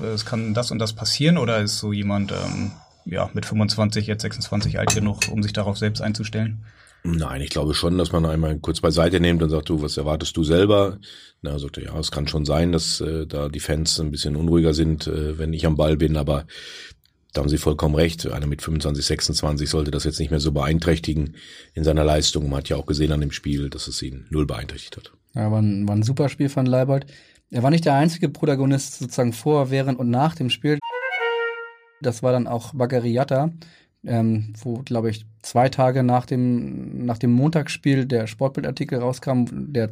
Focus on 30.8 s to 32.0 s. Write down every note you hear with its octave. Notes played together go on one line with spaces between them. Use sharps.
A#5
B4
C5
F#5
A#4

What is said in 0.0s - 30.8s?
es kann das und das passieren? Oder ist so jemand ähm, ja mit 25, jetzt 26 alt genug, um sich darauf selbst einzustellen? Nein, ich glaube schon, dass man einmal kurz beiseite nimmt und sagt, du, was erwartest du selber? Na, sagte, ja, es kann schon sein, dass äh, da die Fans ein bisschen unruhiger sind, äh, wenn ich am Ball bin, aber da haben Sie vollkommen recht. Einer mit 25, 26 sollte das jetzt nicht mehr so beeinträchtigen in seiner Leistung. Man hat ja auch gesehen an dem Spiel, dass es ihn null beeinträchtigt hat. Ja, war ein, war ein super Spiel von Leibold. Er war nicht der einzige Protagonist sozusagen vor, während und nach dem Spiel.